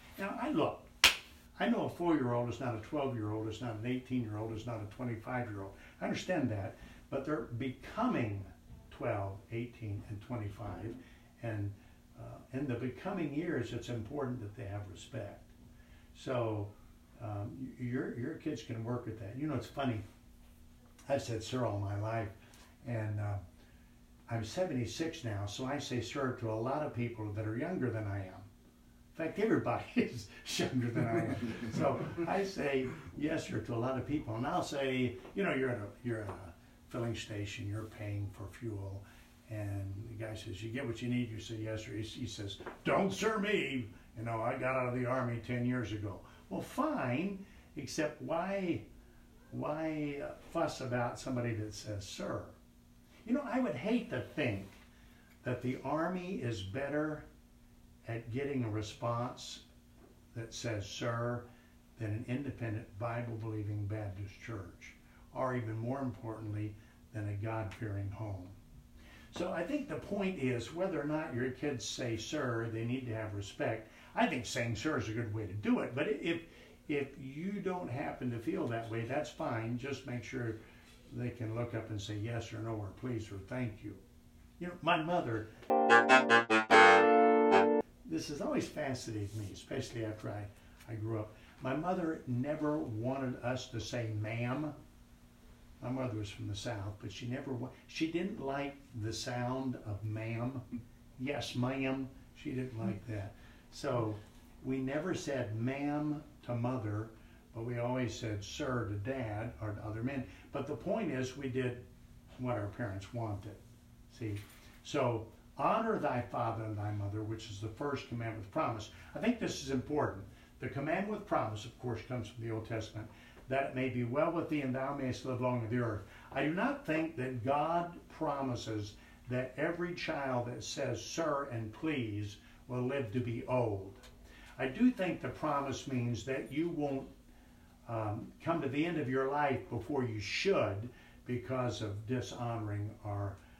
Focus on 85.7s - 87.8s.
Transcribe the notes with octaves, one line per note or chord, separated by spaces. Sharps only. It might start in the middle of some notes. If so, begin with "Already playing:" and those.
Already playing: A#3 D4 G4 C5
A#2
C3
A#2
A2
G2 A#3 D4 F4 A4
G2